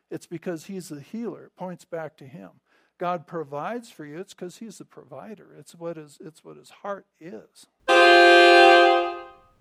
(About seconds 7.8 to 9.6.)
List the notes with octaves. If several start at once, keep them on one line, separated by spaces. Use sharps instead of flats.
F4 G4 G#4 C5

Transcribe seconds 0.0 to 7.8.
It's because he's the healer. It points back to him. God provides for you, it's because He's the provider. It's what, his, it's what His heart is.